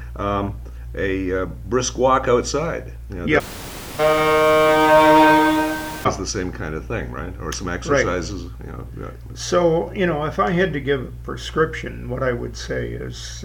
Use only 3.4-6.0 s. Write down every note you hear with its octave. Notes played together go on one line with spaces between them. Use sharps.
D#3
D#4